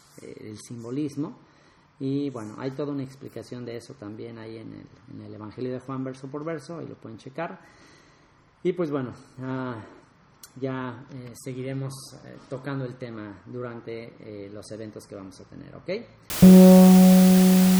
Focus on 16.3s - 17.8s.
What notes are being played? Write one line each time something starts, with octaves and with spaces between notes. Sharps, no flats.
F#3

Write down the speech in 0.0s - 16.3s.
el simbolismo y bueno, hay toda una explicación de eso también ahí en el, en el Evangelio de Juan verso por verso, ahí lo pueden checar. Y pues bueno, ah, ya eh, seguiremos eh, tocando el tema durante eh, los eventos que vamos a tener, ¿ok?